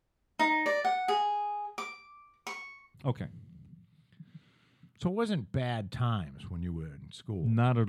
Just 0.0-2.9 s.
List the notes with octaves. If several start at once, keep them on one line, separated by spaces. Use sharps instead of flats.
D#4
D5
F#5
G#4
D6
C#6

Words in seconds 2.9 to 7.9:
Okay. So it wasn't bad times when you were in school. Not at